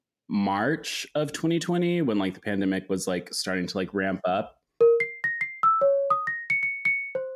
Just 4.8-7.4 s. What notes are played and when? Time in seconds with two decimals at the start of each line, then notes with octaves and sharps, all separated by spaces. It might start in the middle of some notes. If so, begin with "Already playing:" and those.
4.81 A#4
5.00 C7
5.24 A#6
5.41 C7
5.63 E6
5.81 C#5
6.10 D#6
6.27 A#6
6.50 C#7
6.63 C#7
6.85 C#7
7.15 C5